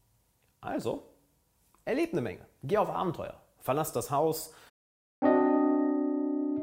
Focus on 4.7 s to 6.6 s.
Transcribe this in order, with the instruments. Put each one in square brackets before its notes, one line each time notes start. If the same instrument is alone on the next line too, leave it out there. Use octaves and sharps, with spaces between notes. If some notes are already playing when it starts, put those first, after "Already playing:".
[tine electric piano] C4 D4 F#4 D#5